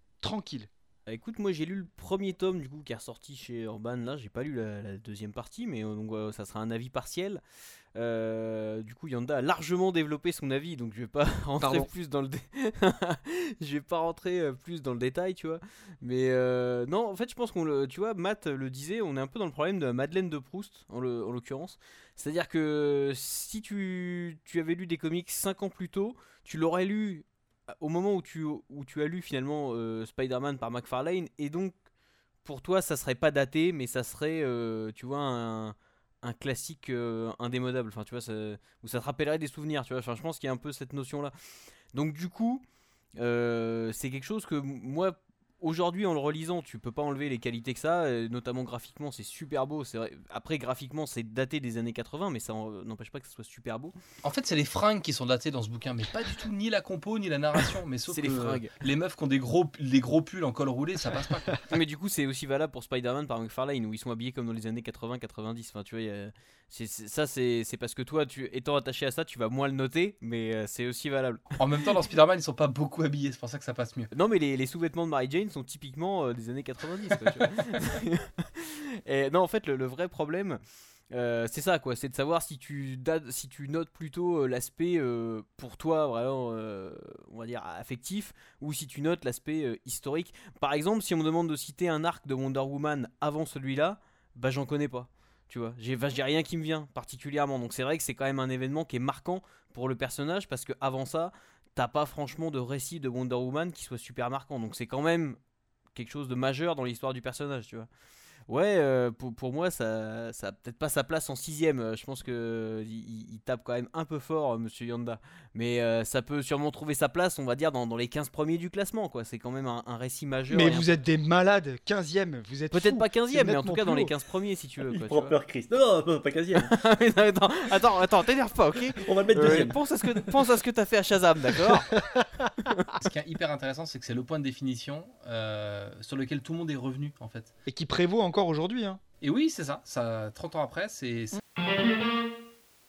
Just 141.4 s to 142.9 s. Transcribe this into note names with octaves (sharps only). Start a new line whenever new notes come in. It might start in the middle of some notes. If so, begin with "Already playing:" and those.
F3
G3
G3
A#3
A3
A#3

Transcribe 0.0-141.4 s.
Tranquille. Bah, écoute, moi j'ai lu le premier tome du coup qui est ressorti chez Urban. Là, j'ai pas lu la, deuxième partie, mais euh, donc ça sera un avis partiel. Euh, du coup, Yanda a largement développé son avis, donc je vais pas rentrer plus dans le, je vais pas rentrer euh, plus dans le détail, tu vois. Mais non, en fait, je pense qu'on le, tu vois, Matt le disait, on est un peu dans le problème de Madeleine de Proust en l'occurrence. C'est-à-dire que si tu, tu avais lu des comics 5 ans plus tôt, tu l'aurais lu au moment où tu, où tu as lu finalement euh, Spider-Man par McFarlane, et donc pour toi ça serait pas daté, mais ça serait, euh, tu vois, un, un classique euh, indémodable, enfin tu vois, ça, où ça te rappellerait des souvenirs, tu vois, enfin je pense qu'il y a un peu cette notion-là. Donc du coup, c'est quelque chose que moi Aujourd'hui, en le relisant, tu peux pas enlever les qualités que ça, notamment graphiquement, c'est super beau. C'est vrai. Après, graphiquement, c'est daté des années 80, mais ça n'empêche pas que ce soit super beau. En fait, c'est les fringues qui sont datées dans ce bouquin, mais pas du tout ni la compo ni la narration. Mais sauf que les, fringues. les meufs qui ont des gros, les gros pulls en col roulé, ça passe pas. mais du coup, c'est aussi valable pour Spider-Man par McFarlane, où ils sont habillés comme dans les années 80-90. Enfin, tu vois, ça, c'est parce que toi, tu, étant attaché à ça, tu vas moins le noter, mais euh, c'est aussi valable. En même temps, dans Spider-Man, ils sont pas beaucoup habillés, c'est pour ça que ça passe mieux. Non, mais les, sous-vêtements de Mary Jane sont typiquement euh, des années 90. Et non, en fait, le, vrai problème, euh, c'est ça, quoi. C'est de savoir si tu, notes plutôt l'aspect pour toi, vraiment, on va dire, affectif, ou si tu notes l'aspect historique. Par exemple, si on me demande de citer un arc de Wonder Woman avant celui-là, bah j'en connais pas. Tu vois, j'ai rien qui me vient particulièrement. Donc c'est vrai que c'est quand même un événement qui est marquant pour le personnage parce que avant ça, t'as pas franchement de récit de Wonder Woman qui soit super marquant. Donc c'est quand même quelque chose de majeur dans l'histoire du personnage, tu vois. Ouais, euh, pour, pour, moi, ça, ça peut-être pas sa place en sixième. Euh, je pense que il, tape quand même un peu fort, euh, Monsieur Yanda. Mais ça peut sûrement trouver sa place, on va dire, dans, dans les 15 premiers du classement. quoi. C'est quand même un, récit majeur. Mais vous êtes des malades, 15e, vous êtes Peut-être pas 15e, mais en tout cas dans les 15 premiers, si tu veux. Quoi, il prend peur, Chris. Non, non, pas 15e. attends, attends, attends t'énerve pas, ok On va le mettre deuxième. pense à ce que, pense à ce que t'as fait à Shazam, d'accord Ce qui est hyper intéressant, c'est que c'est le point de définition sur lequel tout le monde est revenu, en fait. Et qui prévaut encore encore aujourd'hui. Hein. Et oui, c'est ça. ça 30 ans après, c'est Mhm.